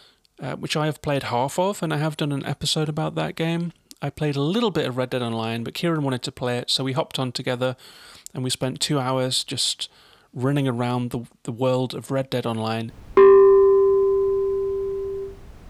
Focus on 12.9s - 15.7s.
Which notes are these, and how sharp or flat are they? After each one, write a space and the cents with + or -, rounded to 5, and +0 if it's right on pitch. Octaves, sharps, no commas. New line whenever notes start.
G4 +0 C6 -40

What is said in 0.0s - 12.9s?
uh, which I have played half of, and I have done an episode about that game. I played a little bit of Red Dead Online, but Kieran wanted to play it, so we hopped on together and we spent two hours just running around the, the world of Red Dead Online.